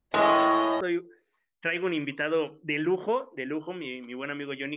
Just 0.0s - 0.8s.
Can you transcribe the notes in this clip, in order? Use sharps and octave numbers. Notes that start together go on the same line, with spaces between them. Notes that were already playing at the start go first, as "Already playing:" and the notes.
A2 G#3 D#5